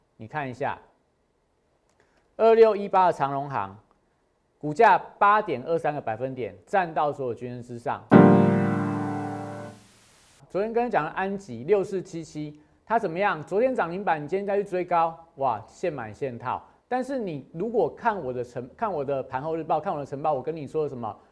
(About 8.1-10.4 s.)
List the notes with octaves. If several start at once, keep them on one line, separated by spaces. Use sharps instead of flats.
A2 D3 F3 G3 A#3